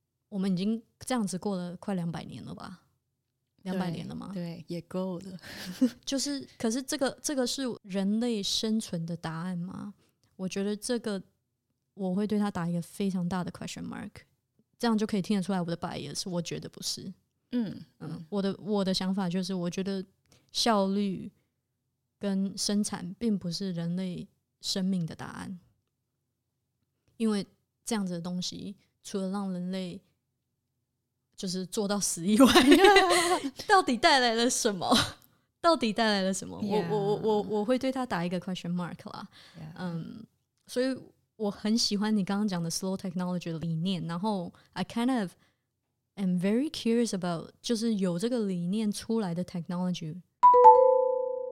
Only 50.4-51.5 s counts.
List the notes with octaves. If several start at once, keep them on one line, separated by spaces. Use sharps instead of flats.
B5
B4
A5
C5